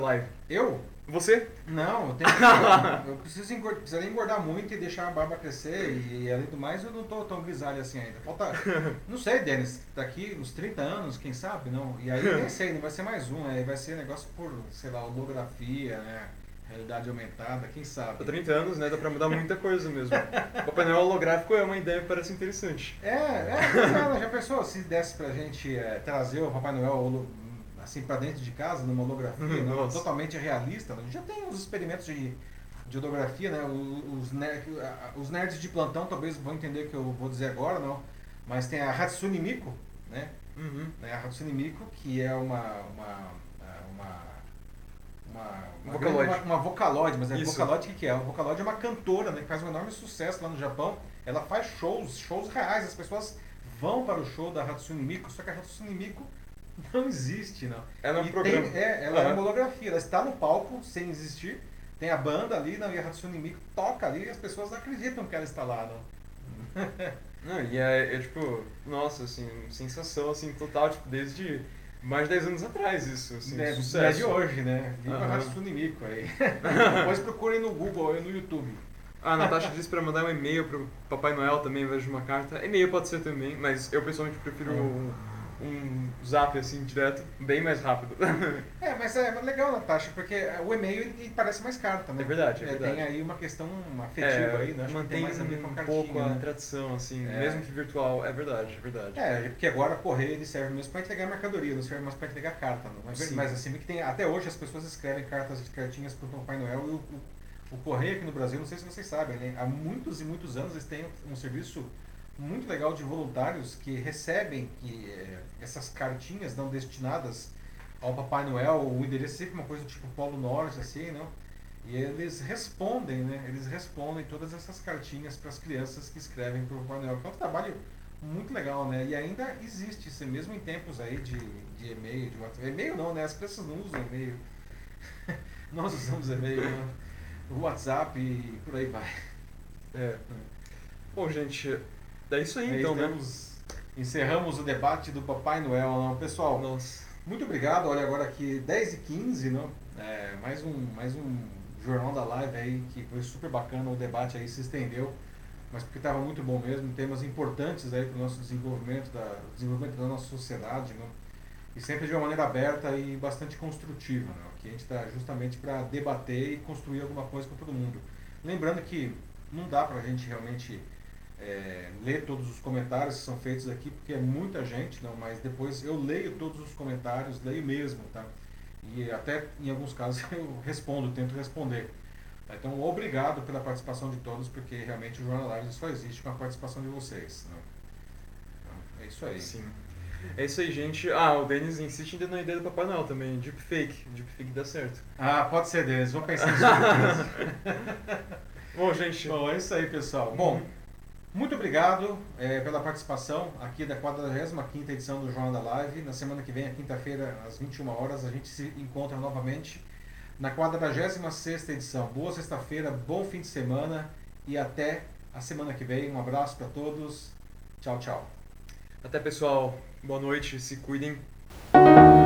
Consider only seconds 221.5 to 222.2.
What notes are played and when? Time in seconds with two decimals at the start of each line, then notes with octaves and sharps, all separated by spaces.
221.74 D3 F#4
221.86 D#4
221.96 D#2 F#4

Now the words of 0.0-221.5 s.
live. Eu? Você? Não, eu tenho que, eu preciso engordar, precisaria engordar muito e deixar a barba crescer e além do mais eu não tô tão grisalho assim ainda. Falta, não sei, Denis, daqui uns 30 anos, quem sabe, não? E aí nem sei, não vai ser mais um, aí vai ser negócio por, sei lá, holografia, né? Realidade aumentada, quem sabe. Há 30 anos, né? Dá pra mudar muita coisa mesmo. Papai Noel holográfico é uma ideia que parece interessante. É, é, né? já pensou se desse pra gente é, trazer o Papai Noel assim pra dentro de casa, numa holografia, né? Nossa. totalmente realista. né? Já tem uns experimentos de, de holografia, né? Os, os nerds de plantão talvez vão entender o que eu vou dizer agora, não. Mas tem a Hatsune Miku, né? Uhum. né? A Hatsune Miku, que é uma. uma, uma uma, uma, Vocaloid. grande- uma, uma vocaloid, mas é Isso. vocaloid o que, que é? A vocaloid é uma cantora, né, que faz um enorme sucesso lá no Japão. Ela faz shows, shows reais, as pessoas vão para o show da Hatsune Miku, só que a Hatsune Miku não existe, não. Ela é um E programa. tem- é, ela é Aham. uma holografia, ela está no palco sem existir. Tem a banda ali, não, e a Hatsune Miku toca ali e as pessoas acreditam que ela está lá, não. Não, e é, é, tipo, nossa, assim, sensação, assim, total, tipo, desde mais de 10 anos atrás isso, assim, é, sucesso. não é de hoje, né? Viva a Aham. Hatsune Miku aí. Depois procurem no Google ou no YouTube. Ah, a Natasha disse pra mandar um e-mail pro Papai Noel também, ao invés de uma carta. E-mail pode ser também, mas eu pessoalmente prefiro um, um zap, assim, direto, bem mais rápido. É, mas é legal, Natasha, porque o e-mail ele parece mais carta, né? É verdade, é verdade. Tem aí uma questão afetiva aí, né? Mantém mais a ver com a um cartinha, pouco a né? tradição, assim, É. mesmo que virtual, é verdade, é verdade. É, porque agora correio ele serve mesmo para entregar mercadoria, não serve mais para entregar carta, não. Mas assim, que tem, até hoje as pessoas escrevem cartas de cartinhas para o Papai Noel e o, o, o correio aqui no Brasil, não sei se vocês sabem, né? há muitos e muitos anos eles têm um serviço muito legal de voluntários que recebem que, eh, essas cartinhas não destinadas ao Papai Noel, o endereço é sempre uma coisa tipo Polo Norte, assim, não? E eles respondem, né? Eles respondem todas essas cartinhas para as crianças que escrevem para o Papai Noel. Que é um trabalho muito legal, né? E ainda existe isso, mesmo em tempos aí de, de e-mail, de WhatsApp. E-mail não, né? As crianças não usam e-mail. Nós usamos e-mail, né? WhatsApp e por aí vai. É. Bom, gente, é isso aí Aí então, né? estamos- Encerramos o debate do Papai Noel, não? Pessoal, Nossa. Muito obrigado, olha agora aqui 10 e 15 não? É, mais, um, mais um jornal da live aí, que foi super bacana, o debate aí se estendeu, mas porque estava muito bom mesmo, temas importantes aí para o nosso desenvolvimento, da, desenvolvimento da nossa sociedade, não? e sempre de uma maneira aberta e bastante construtiva, não? que a gente está justamente para debater e construir alguma coisa com todo mundo. Lembrando que não dá para a gente realmente é, ler todos os comentários que são feitos aqui, porque é muita gente, não, mas depois eu leio todos os comentários, leio mesmo, tá? E até em alguns casos eu respondo, tento responder. Tá? Então, obrigado pela participação de todos, porque realmente o Jornal Live só existe com a participação de vocês. Né? Então, é isso aí. Sim. É isso aí, gente. Ah, o Denis insiste na ideia do Papai Noel também, deepfake. Deepfake dá certo. Ah, pode ser deles, vou pensar nisso. Bom, gente, Bom, é isso aí, pessoal. Bom, muito obrigado eh, pela participação aqui da 45ª edição do Jornal da Live. Na semana que vem, quinta-feira, às 21 horas, a gente se encontra novamente na 46 edição. Boa sexta-feira, bom fim de semana e até a semana que vem. Um abraço para todos. Tchau, tchau. Até pessoal, boa noite, se cuidem